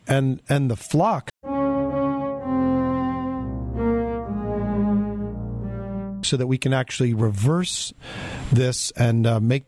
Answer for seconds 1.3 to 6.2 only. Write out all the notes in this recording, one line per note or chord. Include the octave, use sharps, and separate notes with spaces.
D2 C#3 C#4
C#4
F1 F2 C3 C4
C2 A#2
A#3
A#1 A2 G#3
A#1 A#2
G3